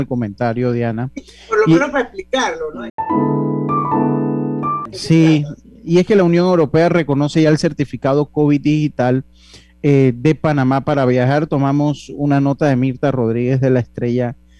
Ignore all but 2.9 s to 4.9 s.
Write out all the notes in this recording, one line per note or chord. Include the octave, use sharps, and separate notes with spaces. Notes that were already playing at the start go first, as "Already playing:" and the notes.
A5
D3 G#3 B3 E4 B5
D6
C#6
B5
D3 G#3 B3 E4 A5
D6